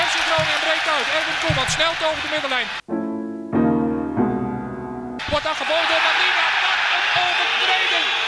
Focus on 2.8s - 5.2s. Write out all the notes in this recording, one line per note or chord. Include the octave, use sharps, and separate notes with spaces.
F3 A3 C#4 E4
D#2 C#3 F3 A#3 D#4
C2 B2 G#3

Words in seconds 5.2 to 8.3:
Wordt dan geboden door Marina. Wat een overtreding.